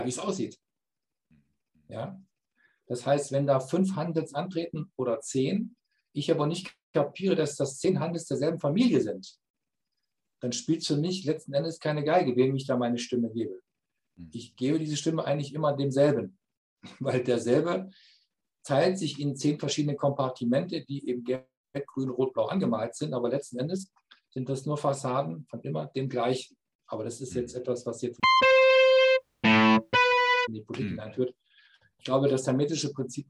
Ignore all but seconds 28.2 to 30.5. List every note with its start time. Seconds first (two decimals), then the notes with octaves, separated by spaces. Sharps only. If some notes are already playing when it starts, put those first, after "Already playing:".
28.24 C6
28.42 C5
29.45 A2
29.95 B4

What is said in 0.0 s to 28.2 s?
wie es aussieht. Ja? Das heißt, wenn da fünf Handels antreten oder zehn, ich aber nicht kapiere, dass das zehn Handels derselben Familie sind, dann spielt es für mich letzten Endes keine Geige, wem ich da meine Stimme gebe. Hm. Ich gebe diese Stimme eigentlich immer demselben. weil derselbe teilt sich in zehn verschiedene Kompartimente, die eben gelb, grün, rot, blau angemalt sind, aber letzten Endes sind das nur Fassaden von immer dem gleichen. Aber das ist jetzt mhm. etwas, was jetzt